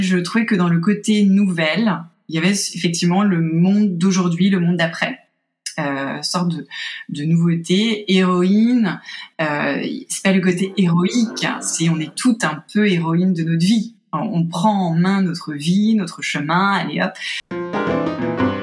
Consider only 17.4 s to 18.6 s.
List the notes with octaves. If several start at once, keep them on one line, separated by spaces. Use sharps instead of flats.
F3
G#3 D4 G4 G#4 A#4
E3 A3 C4 D4
D#4
A#2 E3
G2 C4 F#4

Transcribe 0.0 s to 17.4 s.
Je trouvais que dans le côté nouvelle, il y avait effectivement le monde d'aujourd'hui, le monde d'après. Euh, sorte de, de nouveauté. Héroïne, euh, c'est pas le côté héroïque, hein, c'est on est toutes un peu héroïne de notre vie on prend en main notre vie, notre chemin, allez hop,